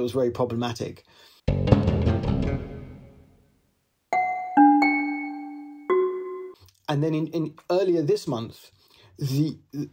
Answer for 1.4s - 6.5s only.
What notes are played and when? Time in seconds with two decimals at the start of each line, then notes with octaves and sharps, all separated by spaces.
1.48 F#1
1.71 G2 C#3 G#3 A3
1.87 D#2 G#2 B2
2.06 F2 A2 C3 F3
2.23 D1 C2
2.42 E1 C#3
4.13 F#5
4.57 D4
4.82 G5
5.90 F#4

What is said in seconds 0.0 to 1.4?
it was very problematic.